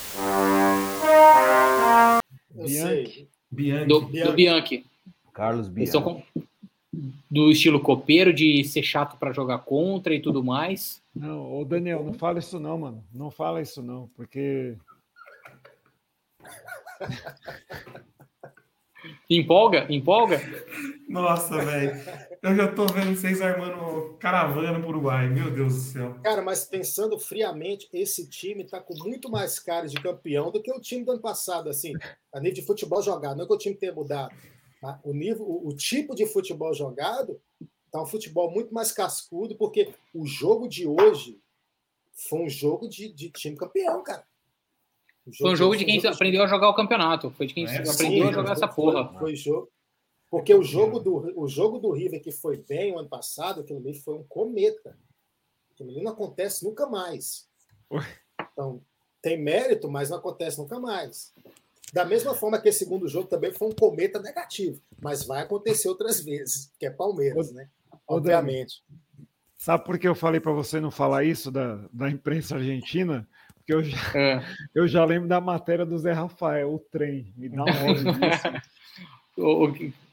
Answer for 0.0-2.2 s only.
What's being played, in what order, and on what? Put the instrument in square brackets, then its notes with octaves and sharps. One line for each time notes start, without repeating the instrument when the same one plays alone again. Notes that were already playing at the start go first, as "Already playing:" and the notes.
[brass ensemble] G2
D#4
C3
A#3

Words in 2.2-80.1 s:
Eu sei. Bianchi. do, do Bianchi. Carlos Bianchi. estão com- do estilo copeiro, de ser chato para jogar contra e tudo mais. Não, ô Daniel, não fala isso não, mano. Não fala isso não, porque Empolga? Empolga? Nossa, velho. Eu já tô vendo vocês armando caravana pro Uruguai. Meu Deus do céu. Cara, mas pensando friamente, esse time tá com muito mais cara de campeão do que o time do ano passado, assim, a nível de futebol jogado. Não é que o time tenha mudado. mas O, nível, o, o tipo de futebol jogado tá um futebol muito mais cascudo, porque o jogo de hoje foi um jogo de, de time campeão, cara. O Foi um jogo de quem foi um aprendeu a jogar o campeonato. Foi de quem É, aprendeu sim, a jogar essa foi- porra. Foi, jogo. Porque o jogo, do, o jogo do River que foi bem o ano passado, aquilo ali foi um cometa. Aquilo ali não acontece nunca mais. Então, tem mérito, mas não acontece nunca mais. Da mesma forma que esse segundo jogo também foi um cometa negativo, mas vai acontecer outras vezes, que é Palmeiras, né? Obviamente. sabe por que eu falei para você não falar isso da, da imprensa argentina? Porque eu já, É. eu já lembro da matéria do Zé Rafael, o trem. Me dá um ódio disso. O,